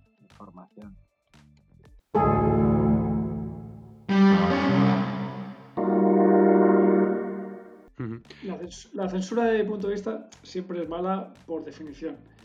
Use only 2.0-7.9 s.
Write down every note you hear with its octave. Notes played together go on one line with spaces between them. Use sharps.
A1 D2 G#3 G#4 A4
G3
F2
C#4 D4
C2
G3 A#3 D#4 F4 F#4